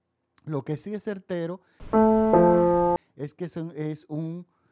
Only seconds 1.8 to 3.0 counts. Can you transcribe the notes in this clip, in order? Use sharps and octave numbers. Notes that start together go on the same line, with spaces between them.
A3
F3